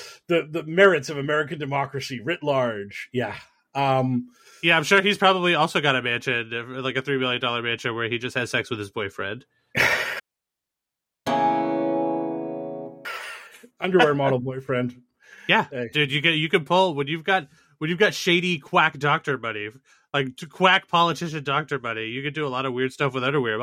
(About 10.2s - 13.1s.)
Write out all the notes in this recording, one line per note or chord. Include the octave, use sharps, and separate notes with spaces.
C#3 E3 A#3 B3 C#4